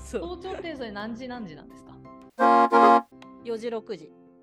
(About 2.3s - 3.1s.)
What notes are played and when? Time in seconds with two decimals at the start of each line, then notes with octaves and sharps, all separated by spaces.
2.39 A#3 C#4 F4 C5
2.71 A#3 C#4 F4 A#4
2.82 G#4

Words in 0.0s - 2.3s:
そう早朝ってそれ何時何時なんですか